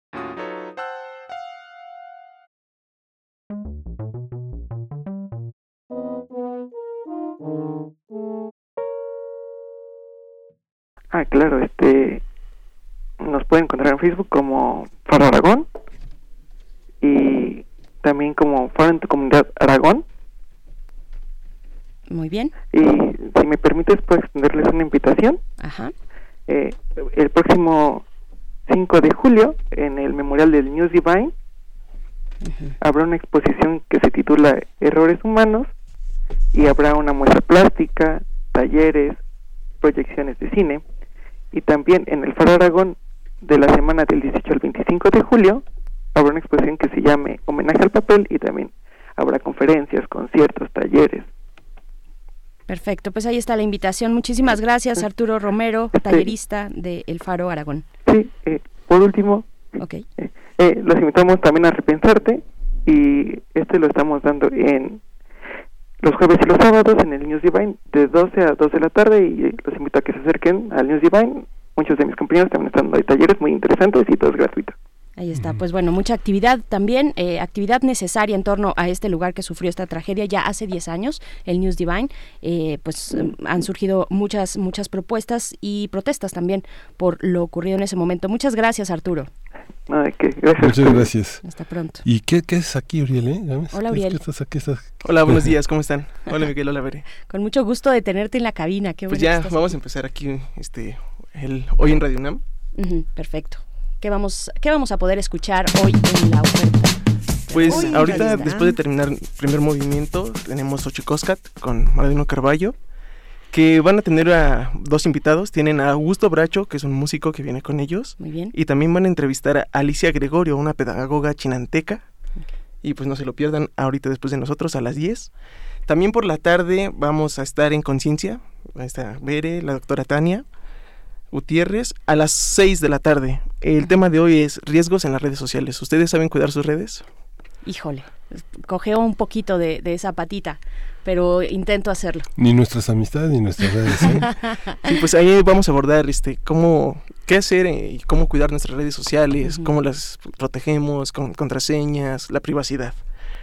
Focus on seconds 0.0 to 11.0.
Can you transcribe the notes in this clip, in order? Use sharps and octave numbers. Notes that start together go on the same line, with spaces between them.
D#2 A2 C#4 F4 F#4 D#6
F#3 D#4 F4 A4 B4 C#5
C5 F#5 G5 A5 E6 F#6
F5 F#5
G#3
D2
A#1
A2
B2
B2
A#1
A#2
D3
G3
A#2
E2 B3 C4 B4 D#5
B3
A#4
D#4 F4
D3 D#3
A3 G#4
A#4 C#5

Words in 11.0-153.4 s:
Ah, claro, este nos pueden encontrar en Facebook como Faro Aragón y también como Faro en tu comunidad Aragón. Muy bien. Y si me permites, puedo extenderles una invitación. Ajá. Eh, el próximo 5 de julio, en el memorial del News Divine, habrá una exposición que se titula Errores Humanos y habrá una muestra plástica, talleres, proyecciones de cine y también en el Faro Aragón de la semana del 18 al 25 de julio habrá una exposición que se llame Homenaje al Papel y también habrá conferencias, conciertos, talleres. Perfecto, pues ahí está la invitación. Muchísimas gracias Arturo Romero, tallerista de El Faro Aragón. Sí, eh, por último, Ok. eh, los invitamos también a repensarte y este lo estamos dando en los jueves y los sábados en el News Divine de 12 a 2 de la tarde y eh, los invito a que se acerquen al News Divine. Muchos de mis compañeros también están dando talleres muy interesantes y todo es gratuito. Ahí está, pues bueno, mucha actividad también, eh, actividad necesaria en torno a este lugar que sufrió esta tragedia ya hace 10 años, el News Divine, eh, pues eh, han surgido muchas, muchas propuestas y protestas también por lo ocurrido en ese momento. Muchas gracias, Arturo. Ay, que gracias. Muchas gracias. Hasta pronto. ¿Y qué, qué es aquí, Uriel? eh? Hola, ¿Qué- Uriel. qué estás aquí? Estás- Hola, buenos días, ¿cómo están? Hola Miguel, hola Bere. Con mucho gusto de tenerte en la cabina. Qué Pues bueno ya que estás vamos aquí. a empezar aquí este el hoy en Radio UNAM. Ujú, perfecto. ¿Qué vamos, ¿Qué vamos a poder escuchar hoy en la oferta? Pues ahorita después de terminar el primer movimiento tenemos Ochicoscat con Maradino Carballo que van a tener a dos invitados, tienen a Augusto Bracho, que es un músico que viene con ellos. Muy bien. Y también van a entrevistar a Alicia Gregorio, una pedagoga chinanteca. Y pues no se lo pierdan ahorita después de nosotros a las 10. También por la tarde vamos a estar en Conciencia. Ahí está Bere, la doctora Tania Gutiérrez, a las 6 de la tarde. El tema de hoy es riesgos en las redes sociales. ¿Ustedes saben cuidar sus redes? Híjole, cogeo un poquito de, de esa patita, pero intento hacerlo. Ni nuestras amistades ni nuestras redes. ¿eh? Sí, pues ahí vamos a abordar este cómo qué hacer eh, y cómo cuidar nuestras redes sociales, cómo las protegemos con contraseñas, la privacidad.